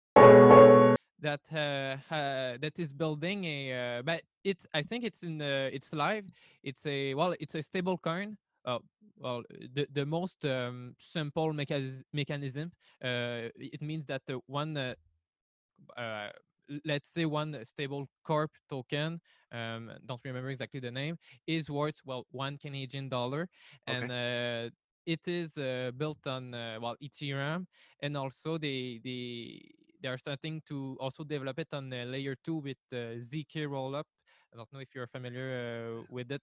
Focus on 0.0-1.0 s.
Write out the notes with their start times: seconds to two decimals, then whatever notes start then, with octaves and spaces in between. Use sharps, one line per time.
0.16 B2 G#3 B3 A4 C#5
0.50 A4 C#5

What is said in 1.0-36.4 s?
that uh, uh, that is building a. Uh, but it's I think it's in the it's live. It's a well, it's a stable coin. oh, well, the, the most um, simple mechanism, mechanism uh, it means that the one uh, uh, let's say one stable corp token um, don't remember exactly the name is worth well one canadian dollar and okay. uh, it is uh, built on uh, well ethereum and also they they they are starting to also develop it on layer two with zk rollup I don't know if you're familiar uh, with it.